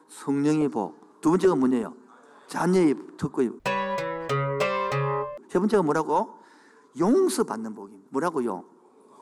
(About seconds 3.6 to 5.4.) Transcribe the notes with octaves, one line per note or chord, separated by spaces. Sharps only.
G3 B4 C#5
E3
C#3
G3 C5 D5
C#3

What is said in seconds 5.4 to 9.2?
세 번째가 뭐라고? 용서받는 복입니다. 뭐라고요?